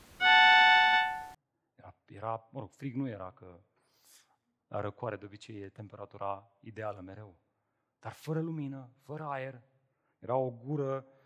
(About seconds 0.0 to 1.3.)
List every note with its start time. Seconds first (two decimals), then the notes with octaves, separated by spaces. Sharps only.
0.22 F#5 A5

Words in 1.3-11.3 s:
era, era, mă rog, frig nu era, că la răcoare de obicei e temperatura ideală mereu. Dar fără lumină, fără aer, era o gură